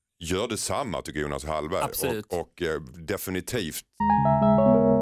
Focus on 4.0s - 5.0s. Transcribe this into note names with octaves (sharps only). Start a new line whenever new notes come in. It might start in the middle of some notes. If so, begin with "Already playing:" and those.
Already playing: D#2 G#3 A#5
G#5
C#3
E5
G#3 E5
C#5
B3
A#4